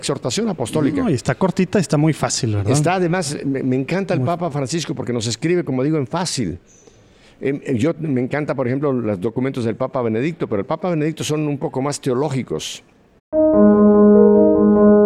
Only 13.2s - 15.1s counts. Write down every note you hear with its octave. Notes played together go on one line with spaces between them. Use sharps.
D#4
G#3
G#3
G#3
A#4
D#4
G#3
G#3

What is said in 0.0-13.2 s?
exhortación apostólica. No, y está cortita está muy fácil, ¿verdad? Está además, me, me encanta el Papa Francisco porque nos escribe, como digo, en fácil. Em, eh, Yo me encanta, por ejemplo, los documentos del Papa Benedicto, pero el Papa Benedicto son un poco más teológicos.